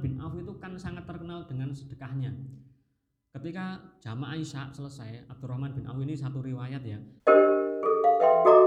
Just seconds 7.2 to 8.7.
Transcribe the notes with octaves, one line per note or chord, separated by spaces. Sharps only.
D4 G4 A#4 C5 D#5
G#4 A4
F5
B4 E5 G5 C6
F#4 A4 D#5 A#5 D6